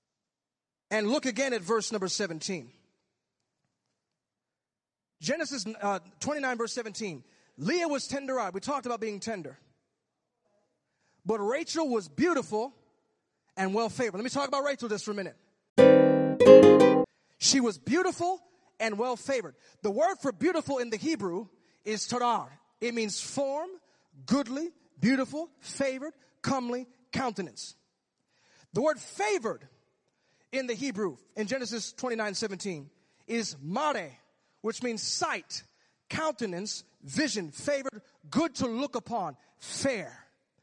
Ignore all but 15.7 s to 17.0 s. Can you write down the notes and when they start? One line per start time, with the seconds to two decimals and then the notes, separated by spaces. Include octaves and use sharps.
15.78 D#3 G3 C4 B4 D5
16.40 B4
16.45 D#3 G3 C4 G#4 C5
16.63 F4 G#4
16.80 G4 B4